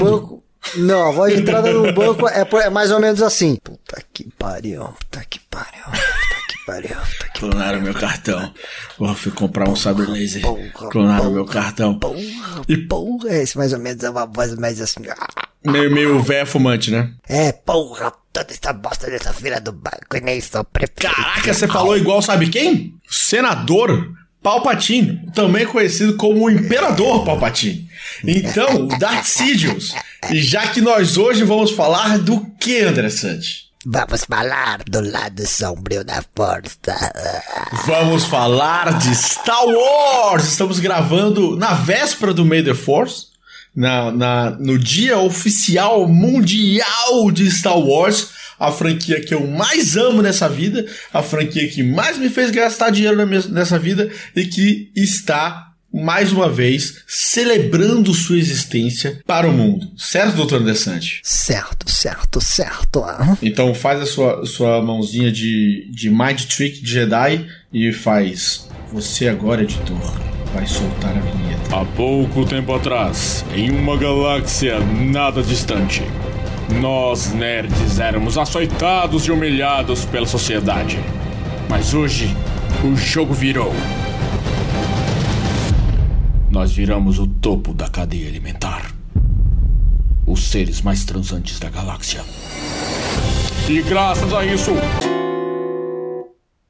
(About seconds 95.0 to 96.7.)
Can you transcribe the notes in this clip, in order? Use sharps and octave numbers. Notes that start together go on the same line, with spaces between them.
E3 G#3 B3 C#4 F4 F#4